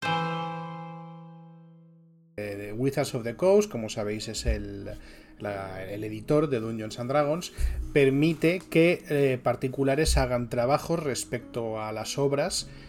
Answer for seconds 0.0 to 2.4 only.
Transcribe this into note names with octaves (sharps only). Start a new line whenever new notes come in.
E3 C5